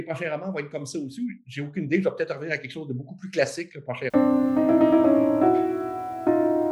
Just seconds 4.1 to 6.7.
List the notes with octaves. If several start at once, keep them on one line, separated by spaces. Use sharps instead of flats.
C4 D4
D#4
E4
D#4
E4
C#4 D#4
E4 F#4
D#4 F4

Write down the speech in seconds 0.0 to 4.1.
prochains romans vont être comme ça aussi. J'ai aucune idée. Je vais peut-être revenir à quelque chose de beaucoup plus classique, le prochain